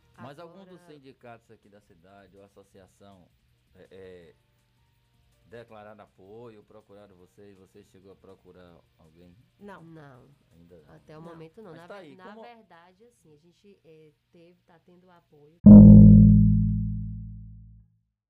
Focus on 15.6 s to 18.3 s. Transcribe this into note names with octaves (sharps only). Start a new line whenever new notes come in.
A1 G#3